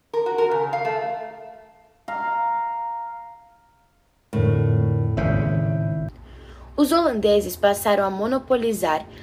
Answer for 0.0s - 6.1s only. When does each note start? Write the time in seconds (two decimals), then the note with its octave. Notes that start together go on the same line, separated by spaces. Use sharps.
0.13 A#4
0.26 F#4
0.38 A#4
0.51 C#3
0.73 F5
0.85 A3
2.08 F5 A#5
4.33 F2 A2 D3 A#4
5.17 G#1 C#3 E5 G6